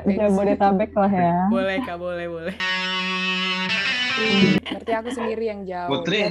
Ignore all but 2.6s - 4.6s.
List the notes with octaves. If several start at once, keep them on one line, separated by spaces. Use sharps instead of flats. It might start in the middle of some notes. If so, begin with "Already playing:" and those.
Already playing: F#3
A3
G3
C4
B3
C4
A3
G3 C4
D#3 F#3 B3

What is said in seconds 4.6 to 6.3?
Berarti aku sendiri yang jauh. Putri, deh.